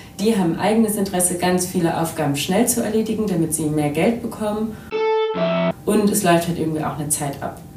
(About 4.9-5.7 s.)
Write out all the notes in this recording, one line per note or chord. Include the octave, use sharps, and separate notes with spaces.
A4
F2 E5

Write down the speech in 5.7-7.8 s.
und es läuft halt irgendwie auch eine Zeit ab.